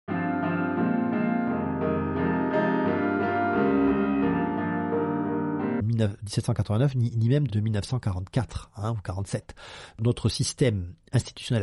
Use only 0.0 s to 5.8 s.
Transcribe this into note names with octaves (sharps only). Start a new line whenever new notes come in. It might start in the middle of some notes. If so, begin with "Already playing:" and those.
G2 F3 C4 F4
G2 F3 C4 F4
A#2 F3 G#3 C4 F4
A#2 F3 G#3 C4 F4
F2 C3 D#3 G#3
F2 C3 D#3 G#3
C3 F3 G#3 D#4
C3 F3 G#3 D#4
G2 G3 A#3 F4
G2 G3 A#3 F4
C#2 C#3 G3
C#2 C#3 G3
G2 F3 A#3
G2 F3 A#3
G2 D#3 A#3
G2 D#3 A#3
A#2 G3 C4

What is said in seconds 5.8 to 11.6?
1789, ni, même de 1944 hein, ou 47. Notre système institutionnel